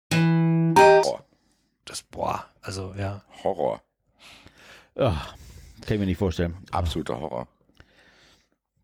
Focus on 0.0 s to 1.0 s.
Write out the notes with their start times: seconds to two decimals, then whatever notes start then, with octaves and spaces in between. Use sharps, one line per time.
0.11 E3
0.76 G4 D#5 A#5